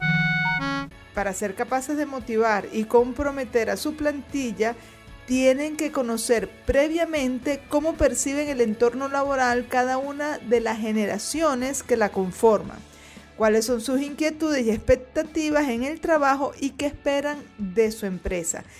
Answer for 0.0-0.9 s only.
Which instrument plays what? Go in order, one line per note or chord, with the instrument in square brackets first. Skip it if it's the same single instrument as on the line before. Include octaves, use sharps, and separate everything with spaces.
[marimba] D#3 F3 [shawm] F#5
[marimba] A#5
[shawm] C#4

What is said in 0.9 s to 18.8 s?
Para ser capaces de motivar y comprometer a su plantilla, tienen que conocer previamente cómo perciben el entorno laboral cada una de las generaciones que la conforman, cuáles son sus inquietudes y expectativas en el trabajo y qué esperan de su empresa.